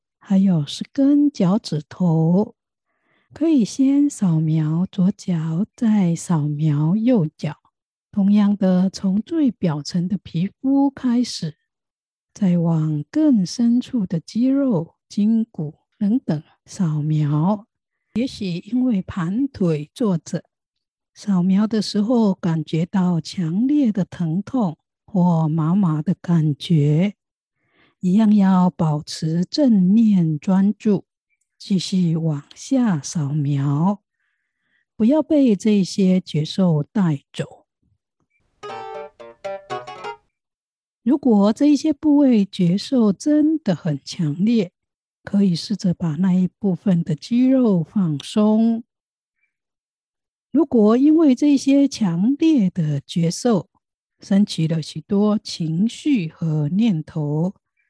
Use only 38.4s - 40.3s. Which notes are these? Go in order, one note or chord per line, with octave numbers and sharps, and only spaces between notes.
G#4
A#2 G4 A4
G3
A#2
G3
B2 F#4 G#4
F#4 G#4
F#3 A3
G#4 A#4